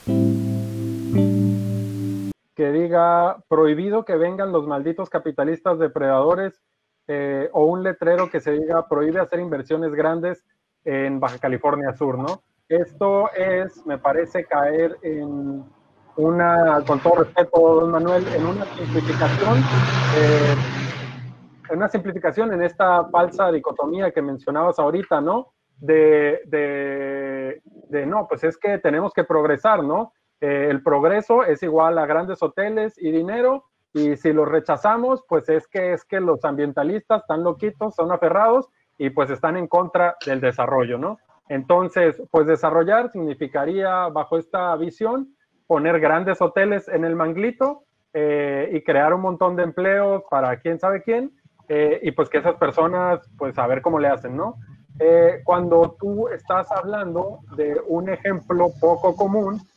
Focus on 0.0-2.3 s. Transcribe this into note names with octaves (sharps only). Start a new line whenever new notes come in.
A2 G3 C4 E4
A2 G3 D4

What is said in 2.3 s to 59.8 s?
que diga prohibido que vengan los malditos capitalistas depredadores eh, o un letrero que se diga prohíbe hacer inversiones grandes en Baja California Sur, ¿no? Esto es, me parece, caer en una, con todo respeto, don Manuel, en una simplificación, eh, en una simplificación en esta falsa dicotomía que mencionabas ahorita, ¿no? De, de, de, no, pues es que tenemos que progresar, ¿no? Eh, el progreso es igual a grandes hoteles y dinero, y si los rechazamos, pues es que es que los ambientalistas están loquitos, son aferrados y pues están en contra del desarrollo, ¿no? Entonces, pues desarrollar significaría, bajo esta visión, poner grandes hoteles en el manglito eh, y crear un montón de empleos para quién sabe quién, eh, y pues que esas personas, pues a ver cómo le hacen, ¿no? Eh, cuando tú estás hablando de un ejemplo poco común,